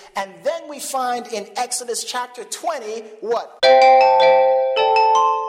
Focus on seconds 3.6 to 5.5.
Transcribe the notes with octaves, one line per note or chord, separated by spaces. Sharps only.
C5 E5 G5
G5
A5
C5 E5 G5
A4 D5 G5 A5
A5
C6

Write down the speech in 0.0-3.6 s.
And then we find in Exodus chapter 20 what?